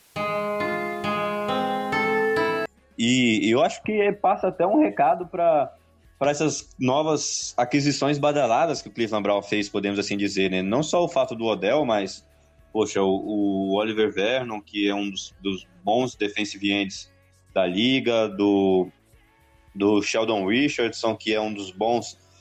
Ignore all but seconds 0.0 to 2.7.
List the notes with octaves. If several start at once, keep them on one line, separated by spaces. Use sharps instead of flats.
G#3
F4
G#3
C4
A4
E4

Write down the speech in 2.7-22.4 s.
E eu acho que passa até um recado para para essas novas aquisições badaladas que o Cleveland Brown fez, podemos assim dizer, né? Não só o fato do Odell, mas, poxa, o, o Oliver Vernon, que é um dos, dos, bons defensive ends da liga, do, do Sheldon Richardson, que é um dos bons